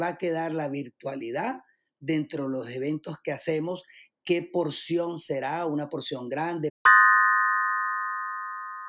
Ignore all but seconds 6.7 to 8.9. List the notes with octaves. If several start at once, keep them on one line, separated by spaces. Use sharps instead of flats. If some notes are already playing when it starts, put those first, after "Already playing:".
C6 D#6 F#6 G6 A6 A#6